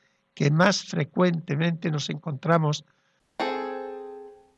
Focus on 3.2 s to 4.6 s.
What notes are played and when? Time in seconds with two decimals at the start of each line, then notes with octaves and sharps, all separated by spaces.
3.40 C4 G#4 A4 C5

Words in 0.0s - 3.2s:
que más frecuentemente nos encontramos